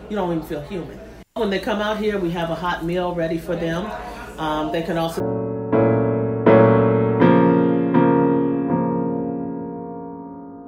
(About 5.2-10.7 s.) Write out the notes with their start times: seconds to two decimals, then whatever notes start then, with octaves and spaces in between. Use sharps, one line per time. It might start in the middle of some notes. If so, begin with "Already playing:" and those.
Already playing: A#2 F#3 A3 C#4 E4
5.72 A#2 F#3 A3 C#4 E4
6.46 A#2 F#3 A3 C#4 E4
7.20 C#3 F3 A#3
7.94 C#3 F3 A#3
8.68 C#3 F3 A#3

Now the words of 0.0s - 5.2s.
you don't even feel human. When they come out here, we have a hot meal ready for them. Um, they can also